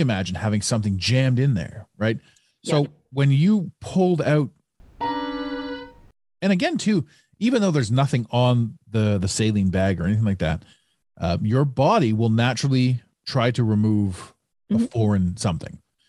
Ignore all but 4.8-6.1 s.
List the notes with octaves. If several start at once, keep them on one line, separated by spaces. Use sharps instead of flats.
C#4 D4 B4 A#5